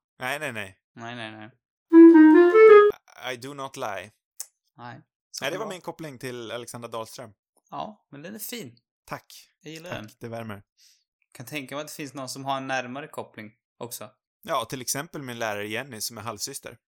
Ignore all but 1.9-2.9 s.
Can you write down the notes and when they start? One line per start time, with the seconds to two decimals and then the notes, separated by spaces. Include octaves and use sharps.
1.92 E4
2.13 D#4
2.34 F4
2.54 A4
2.69 G#4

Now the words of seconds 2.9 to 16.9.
I, I do not lie. Nej. Så Nej, det var min koppling till Alexander Dahlström. Ja, men den är fin. Tack. Jag gillar den. Tack, det värmer. Kan tänka mig att det finns någon som har en närmare koppling också. Ja, till exempel min lärare Jenny som är halvsyster.